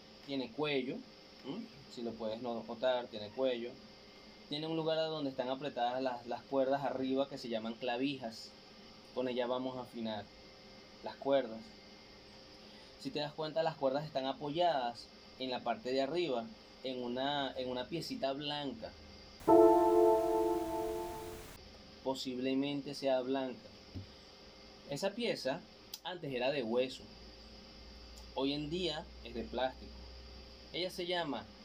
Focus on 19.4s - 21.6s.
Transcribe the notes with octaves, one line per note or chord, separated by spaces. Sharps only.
E4 F4 A4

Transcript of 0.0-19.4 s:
tiene cuello, si lo puedes notar, tiene cuello. Tiene un lugar donde están apretadas las, las cuerdas arriba que se llaman clavijas. Con ella vamos a afinar las cuerdas. Si te das cuenta, las cuerdas están apoyadas en la parte de arriba, en una, en una piecita blanca.